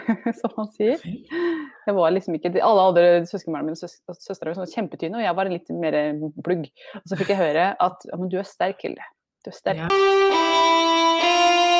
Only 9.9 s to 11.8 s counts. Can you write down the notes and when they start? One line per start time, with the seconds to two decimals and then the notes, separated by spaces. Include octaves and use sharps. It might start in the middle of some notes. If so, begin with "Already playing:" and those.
Already playing: G4
10.31 E4
11.20 F4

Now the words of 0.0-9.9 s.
som man sier. Jeg var liksom ikke, Alle andre søskenbarna mine søs, søstre var sånn kjempetynne, og jeg var litt mer blugg. Og så fikk jeg høre at ja, men du er sterk, Hilde. Du er sterk.